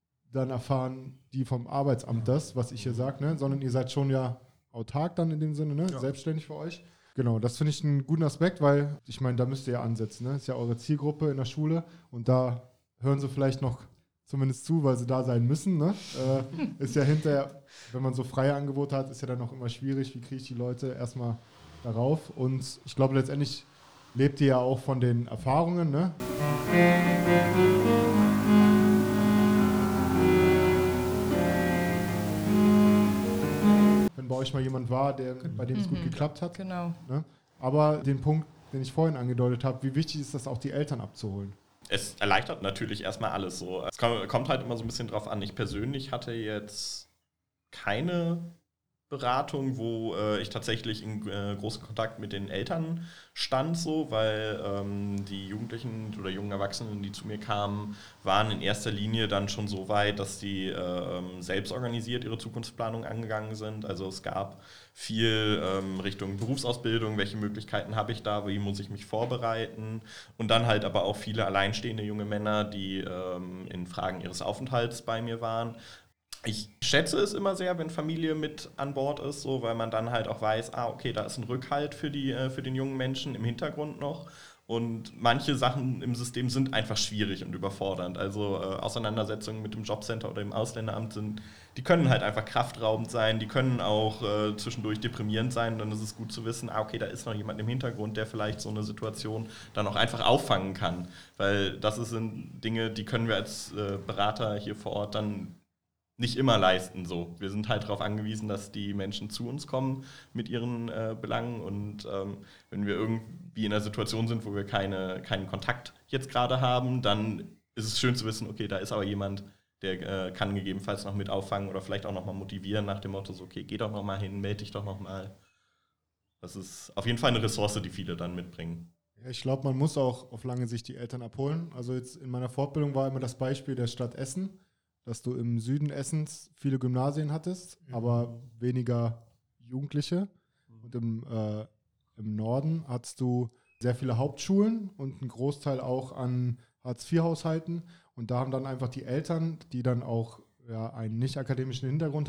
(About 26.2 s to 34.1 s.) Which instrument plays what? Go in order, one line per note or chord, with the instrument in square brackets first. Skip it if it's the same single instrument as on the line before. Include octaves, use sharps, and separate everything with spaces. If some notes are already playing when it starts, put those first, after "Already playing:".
Already playing: [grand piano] B1
D4
[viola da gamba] D3
[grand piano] B2
[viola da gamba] F3 [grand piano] G#3
[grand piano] B1
D4
[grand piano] G#1 [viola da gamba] F3
[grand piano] G#1
[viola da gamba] F#3
[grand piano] G#2
[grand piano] D#3 [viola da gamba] A#3
[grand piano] G#1
[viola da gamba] G#3
[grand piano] G#1
[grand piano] B2 [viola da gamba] G#3
[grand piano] F#4
F#3
[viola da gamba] G#3 [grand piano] D4
[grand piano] B2
F#4
F1
F1
F2
[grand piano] D#3 [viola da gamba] F#3
[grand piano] F1
F1
B2
B2
G#3
[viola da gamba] F3 [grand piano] D4
[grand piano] B2
B2
G#2
G#2
D#3
[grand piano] F#3 [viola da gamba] G#3
[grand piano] G#2
G#2
F#2
A#3
D3
[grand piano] F#3 [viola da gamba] G#3
[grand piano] F#2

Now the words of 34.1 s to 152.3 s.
wenn bei euch mal jemand war, der, bei dem es gut geklappt hat. Genau. Ne? Aber den Punkt, den ich vorhin angedeutet habe, wie wichtig ist das auch, die Eltern abzuholen? Es erleichtert natürlich erstmal alles so. Es kommt, halt immer so ein bisschen drauf an. Ich persönlich hatte jetzt keine Beratung, wo äh, ich tatsächlich in äh, großen Kontakt mit den Eltern stand, so, weil ähm, die Jugendlichen oder jungen Erwachsenen, die zu mir kamen, waren in erster Linie dann schon so weit, dass die ähm, selbst organisiert ihre Zukunftsplanung angegangen sind. Also es gab viel ähm, Richtung Berufsausbildung, welche Möglichkeiten habe ich da, wie muss ich mich vorbereiten und dann halt aber auch viele alleinstehende junge Männer, die ähm, in Fragen ihres Aufenthalts bei mir waren. Ich schätze es immer sehr, wenn Familie mit an Bord ist, so, weil man dann halt auch weiß, ah, okay, da ist ein Rückhalt für, die, äh, für den jungen Menschen im Hintergrund noch. Und manche Sachen im System sind einfach schwierig und überfordernd. Also äh, Auseinandersetzungen mit dem Jobcenter oder dem Ausländeramt sind, die können halt einfach kraftraubend sein, die können auch äh, zwischendurch deprimierend sein. Dann ist es gut zu wissen, ah, okay, da ist noch jemand im Hintergrund, der vielleicht so eine Situation dann auch einfach auffangen kann. Weil das sind Dinge, die können wir als äh, Berater hier vor Ort dann nicht immer leisten. So, wir sind halt darauf angewiesen, dass die Menschen zu uns kommen mit ihren äh, Belangen und ähm, wenn wir irgendwie in einer Situation sind, wo wir keine, keinen Kontakt jetzt gerade haben, dann ist es schön zu wissen, okay, da ist aber jemand, der äh, kann gegebenenfalls noch mit auffangen oder vielleicht auch noch mal motivieren nach dem Motto, so, okay, geh doch noch mal hin, melde dich doch noch mal. Das ist auf jeden Fall eine Ressource, die viele dann mitbringen. Ja, ich glaube, man muss auch auf lange Sicht die Eltern abholen. Also jetzt in meiner Fortbildung war immer das Beispiel der Stadt Essen dass du im Süden Essens viele Gymnasien hattest, mhm. aber weniger Jugendliche. Mhm. Und im, äh, im Norden hattest du sehr viele Hauptschulen und einen Großteil auch an Hartz-IV-Haushalten. Und da haben dann einfach die Eltern, die dann auch ja, einen nicht akademischen Hintergrund